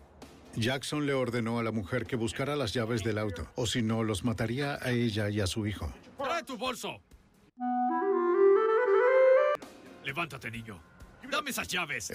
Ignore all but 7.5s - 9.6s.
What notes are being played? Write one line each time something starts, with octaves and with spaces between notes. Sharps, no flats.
B3
E4
G4
F4
G4
A4
A4
B4
G4
A4
B4
C5
D5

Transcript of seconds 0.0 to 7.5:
Jackson le ordenó a la mujer que buscara las llaves del auto, o si no, los mataría a ella y a su hijo. ¡Trae tu bolso!